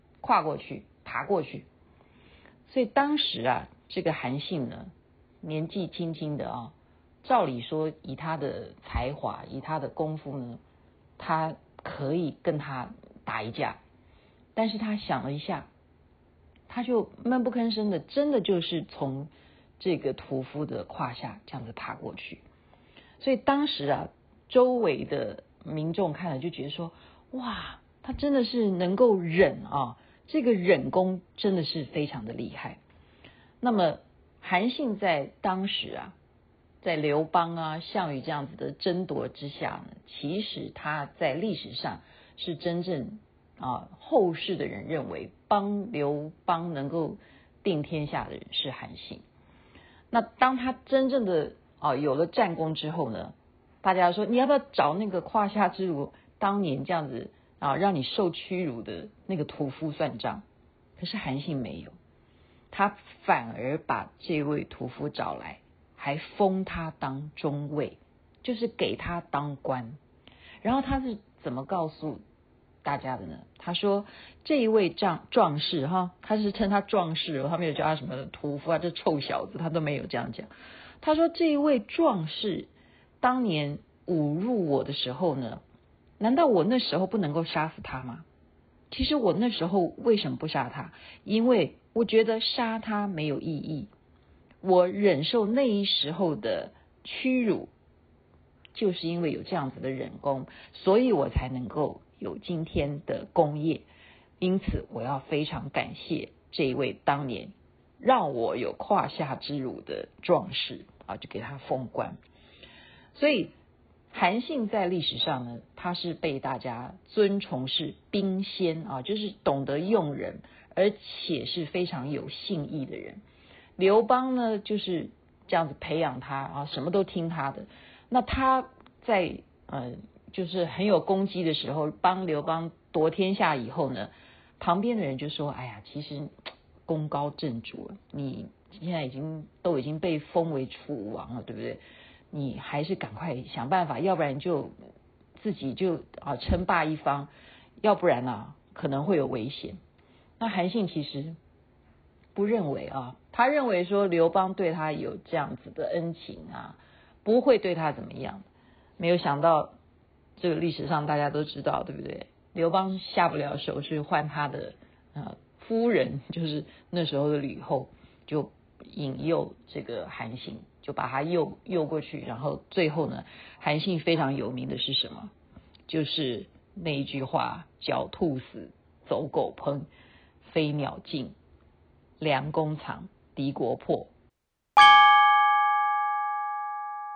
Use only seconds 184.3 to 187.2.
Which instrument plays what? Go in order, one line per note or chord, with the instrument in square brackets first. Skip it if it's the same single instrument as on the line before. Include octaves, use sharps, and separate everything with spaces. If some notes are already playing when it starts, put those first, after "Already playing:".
[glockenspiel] G#5 D6 G#6 C#7 G7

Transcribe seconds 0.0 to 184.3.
跨过去，爬过去。”所以当时啊，这个韩信呢，年纪轻轻的啊，照理说以他的才华，以他的功夫呢，他。可以跟他打一架，但是他想了一下，他就闷不吭声的，真的就是从这个屠夫的胯下这样子爬过去。所以当时啊，周围的民众看了就觉得说：哇，他真的是能够忍啊，这个忍功真的是非常的厉害。那么韩信在当时啊。在刘邦啊、项羽这样子的争夺之下呢，其实他在历史上是真正啊，后世的人认为帮刘邦能够定天下的人是韩信。那当他真正的啊有了战功之后呢，大家说你要不要找那个胯下之辱当年这样子啊让你受屈辱的那个屠夫算账？可是韩信没有，他反而把这位屠夫找来。还封他当中尉，就是给他当官。然后他是怎么告诉大家的呢？他说：“这一位壮壮士哈，他是称他壮士，他没有叫他什么屠夫啊，这臭小子，他都没有这样讲。他说这一位壮士当年侮辱我的时候呢，难道我那时候不能够杀死他吗？其实我那时候为什么不杀他？因为我觉得杀他没有意义。”我忍受那一时候的屈辱，就是因为有这样子的忍功，所以我才能够有今天的功业。因此，我要非常感谢这一位当年让我有胯下之辱的壮士啊，就给他封官。所以，韩信在历史上呢，他是被大家尊崇是兵仙啊，就是懂得用人，而且是非常有信义的人。刘邦呢，就是这样子培养他啊，什么都听他的。那他在呃，就是很有功绩的时候，帮刘邦夺天下以后呢，旁边的人就说：“哎呀，其实功高震主，你现在已经都已经被封为楚王了，对不对？你还是赶快想办法，要不然就自己就啊称霸一方，要不然呢、啊、可能会有危险。”那韩信其实。不认为啊，他认为说刘邦对他有这样子的恩情啊，不会对他怎么样。没有想到，这个历史上大家都知道，对不对？刘邦下不了手，去换他的呃夫人， 就是那时候的吕后，就引诱这个韩信，就把他诱诱过去。然后最后呢，韩信非常有名的是什么？就是那一句话：“狡兔死，走狗烹，飞鸟尽。”梁公藏，敌国破，